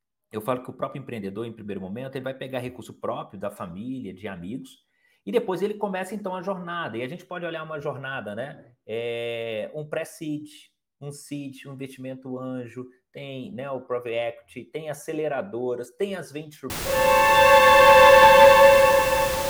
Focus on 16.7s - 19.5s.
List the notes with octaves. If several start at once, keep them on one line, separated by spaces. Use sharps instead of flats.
C5 C#5 A5